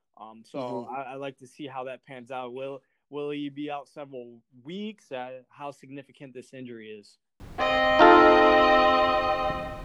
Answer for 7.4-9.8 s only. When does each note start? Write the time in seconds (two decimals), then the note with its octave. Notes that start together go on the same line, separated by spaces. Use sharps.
7.58 C4 D#5
7.99 D#4 F4 A4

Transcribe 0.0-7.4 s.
Um, so mm-hmm. I, I, like to see how that pans out. Will will he be out several weeks? Uh, how significant this injury is?